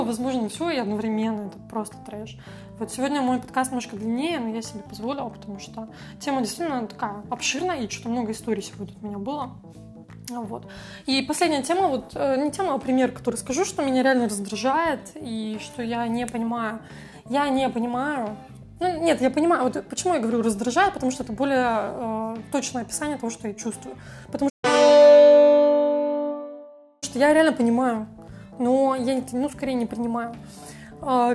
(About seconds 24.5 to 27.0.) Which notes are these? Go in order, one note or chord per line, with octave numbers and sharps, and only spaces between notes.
B3 D4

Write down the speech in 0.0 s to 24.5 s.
возможно все и одновременно, это просто трэш. Вот сегодня мой подкаст немножко длиннее, но я себе позволила, потому что тема действительно такая обширная, и что-то много историй сегодня от меня было. Вот. И последняя тема, вот э, не тема, а пример, который скажу, что меня реально раздражает и что я не понимаю. Я не понимаю. Ну, нет, я понимаю. Вот почему я говорю раздражает, потому что это более э, точное описание того, что я чувствую. Потому